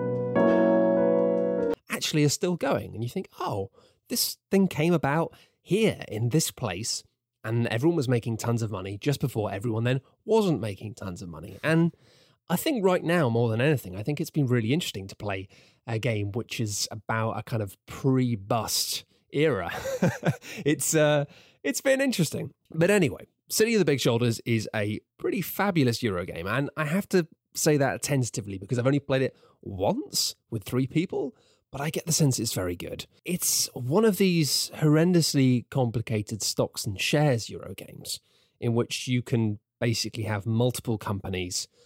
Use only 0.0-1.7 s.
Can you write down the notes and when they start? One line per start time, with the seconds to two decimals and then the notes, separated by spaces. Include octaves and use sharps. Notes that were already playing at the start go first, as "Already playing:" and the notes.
Already playing: B2 F#3 A#3 C#4 B4
0.36 F#3 A#3 C#4 E4 C#5
0.97 B4
1.58 D4 A#4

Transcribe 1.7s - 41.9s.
actually are still going. And you think, oh, this thing came about here in this place, and everyone was making tons of money just before everyone then wasn't making tons of money. And I think right now, more than anything, I think it's been really interesting to play a game which is about a kind of pre-bust era. it's uh, it's been interesting, but anyway, City of the Big Shoulders is a pretty fabulous Euro game, and I have to say that tentatively because I've only played it once with three people. But I get the sense it's very good. It's one of these horrendously complicated stocks and shares Euro games in which you can basically have multiple companies